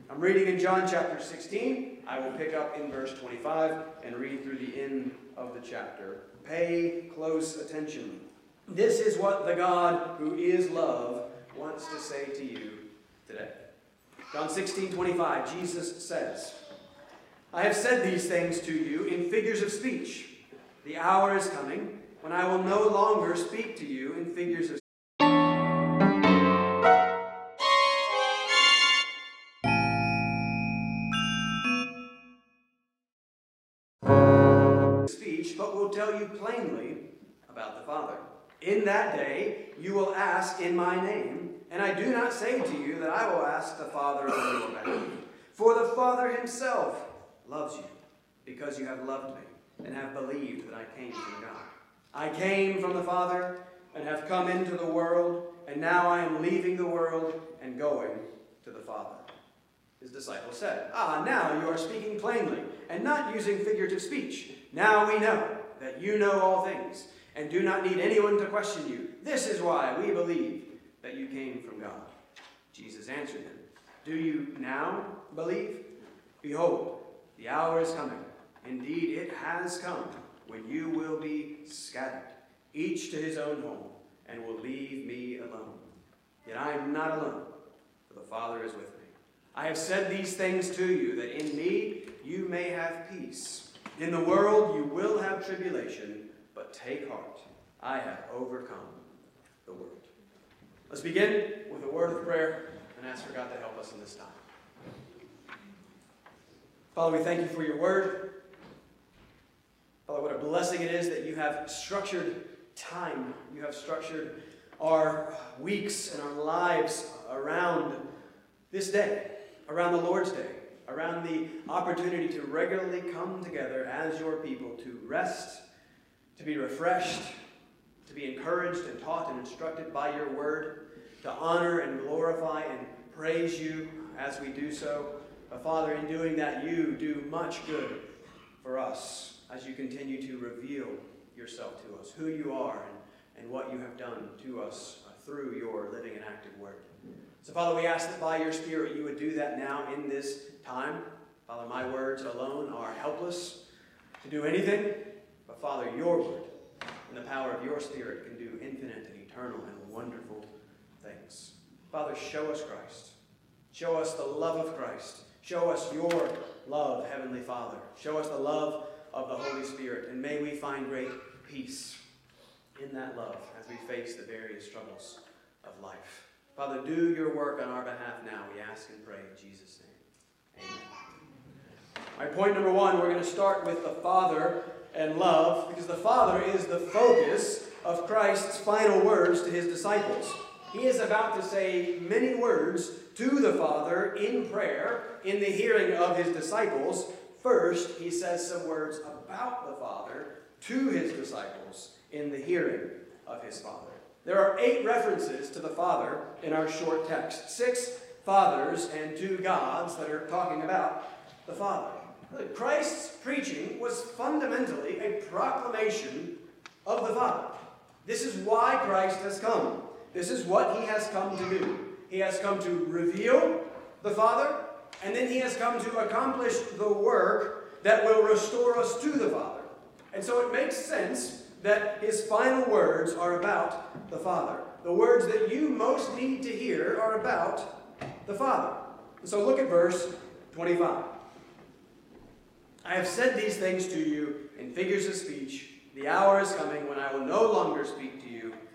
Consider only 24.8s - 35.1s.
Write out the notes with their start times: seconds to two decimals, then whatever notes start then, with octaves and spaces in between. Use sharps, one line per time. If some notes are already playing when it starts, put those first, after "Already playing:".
25.21 E2 D4 C#5 A5 B6
26.00 G3
26.23 F#2 A4 C5
26.82 A#4 E5 F#5
27.60 C#5 D#5 A#5 C6 C#6
28.09 G#4 C5 G5
28.48 C6 C#6 F6 A6 C7 C#7
29.64 A1 A2 C3 F5 G#5 A5 D7 D#7
31.12 E6 G6 F7
31.64 B3 D#7
34.04 G#1 C#3